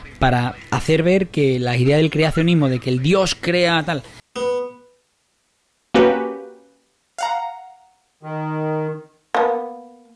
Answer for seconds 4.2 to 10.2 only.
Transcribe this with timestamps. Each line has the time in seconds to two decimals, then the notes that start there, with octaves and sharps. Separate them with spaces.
4.36 B3
5.94 A#3 C#4 F#4 G4 B4
7.18 F5 F#5 A#5
8.23 D#3
9.35 A#3 B3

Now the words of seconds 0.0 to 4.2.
para hacer ver que la idea del creacionismo, de que el Dios crea tal,